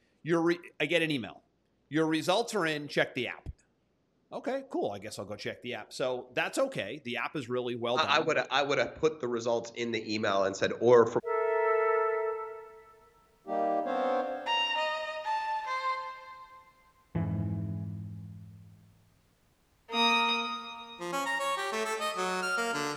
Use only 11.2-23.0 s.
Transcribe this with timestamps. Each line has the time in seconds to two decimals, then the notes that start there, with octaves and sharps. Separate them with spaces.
11.23 A4 A#4 E5
13.47 G3 A#3 D#4 G4
13.86 B3 C4 D4 C5 C#5 F5
14.46 A#5
14.77 D#5
15.25 A5
15.67 C5
17.15 F2 G#2 E3
19.90 A#3 D#6
21.00 F3
21.12 C#4
21.26 A#5
21.40 C#5
21.57 G4
21.72 A3
21.85 A4
22.00 D#5
22.16 F#3
22.42 F6
22.57 A#3
22.73 D3